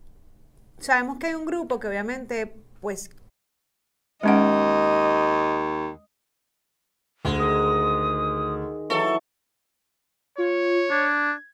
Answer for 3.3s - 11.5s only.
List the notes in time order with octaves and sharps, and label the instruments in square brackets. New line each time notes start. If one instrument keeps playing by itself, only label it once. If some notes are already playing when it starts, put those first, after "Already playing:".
[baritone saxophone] D#2 [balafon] G#3 C#4 F#5 [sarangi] D#5
[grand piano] D2 [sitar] G#3
[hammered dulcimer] D#3 [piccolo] D#6
[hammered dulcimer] E3 F#3 C#5 [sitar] A4 [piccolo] C#6
[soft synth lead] F4 [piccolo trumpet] C#5
[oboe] D4 [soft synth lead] G#6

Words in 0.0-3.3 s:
sabemos que hay un grupo que obviamente pues